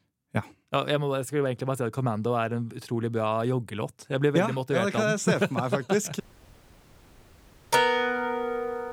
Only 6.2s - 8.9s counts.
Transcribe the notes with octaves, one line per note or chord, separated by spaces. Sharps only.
B3 A#4